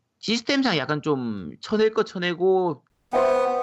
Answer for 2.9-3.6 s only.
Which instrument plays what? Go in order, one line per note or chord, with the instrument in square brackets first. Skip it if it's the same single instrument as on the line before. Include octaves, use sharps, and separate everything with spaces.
[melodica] B3 [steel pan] C5 E5 G5